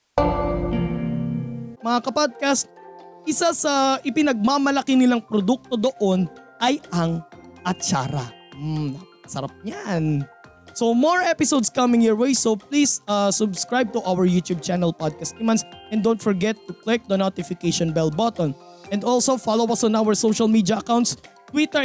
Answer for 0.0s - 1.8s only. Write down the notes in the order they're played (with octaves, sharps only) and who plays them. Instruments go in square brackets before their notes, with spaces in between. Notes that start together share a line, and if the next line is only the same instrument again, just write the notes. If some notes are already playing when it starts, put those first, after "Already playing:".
[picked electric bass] G1 C2 F3 [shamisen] D4
[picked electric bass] C3 E3 A#3